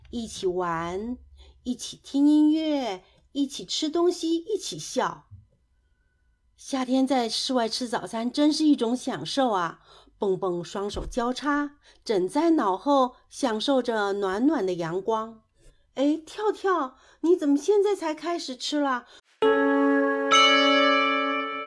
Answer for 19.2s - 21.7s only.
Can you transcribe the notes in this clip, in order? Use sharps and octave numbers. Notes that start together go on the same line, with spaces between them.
C#4 A4
D5 E6 C#7 F#7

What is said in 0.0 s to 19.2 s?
一起玩，一起听音乐，一起吃东西，一起笑。夏天在室外吃早餐真是一种享受啊！蹦蹦双手交叉枕在脑后，享受着暖暖的阳光。哎，跳跳，你怎么现在才开始吃啦？